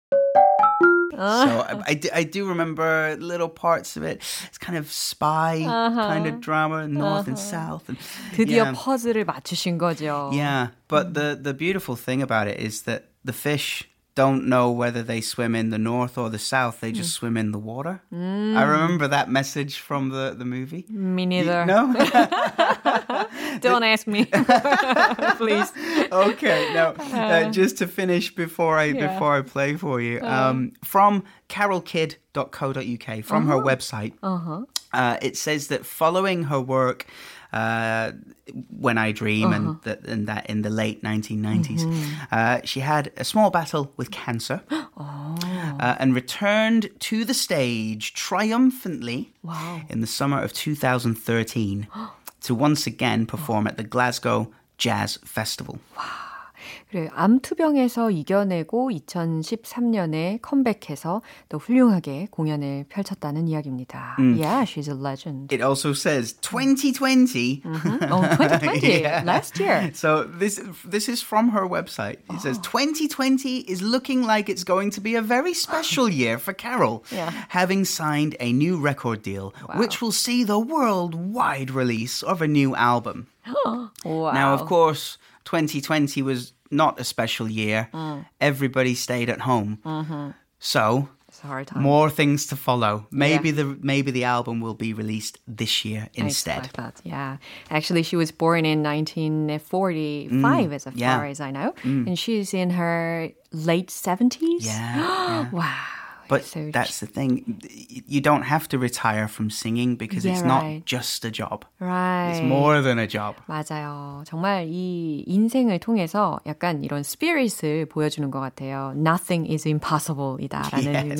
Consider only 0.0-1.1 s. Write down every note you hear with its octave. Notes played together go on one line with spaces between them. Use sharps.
C#5
D5 F#5 G5
G#5 E6
F4 F6